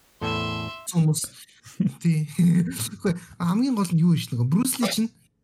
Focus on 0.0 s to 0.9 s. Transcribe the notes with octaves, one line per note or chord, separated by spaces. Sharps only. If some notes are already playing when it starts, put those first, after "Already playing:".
E2 A2 A4 E5 C6